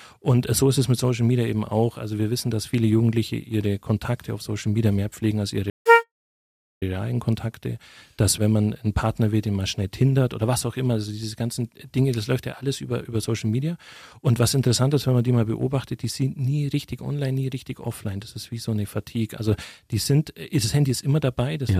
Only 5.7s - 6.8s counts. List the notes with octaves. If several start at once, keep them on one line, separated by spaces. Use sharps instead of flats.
A#4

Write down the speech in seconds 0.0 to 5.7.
Und so ist es mit Social Media eben auch. Also wir wissen, dass viele Jugendliche ihre Kontakte auf Social Media mehr pflegen als ihre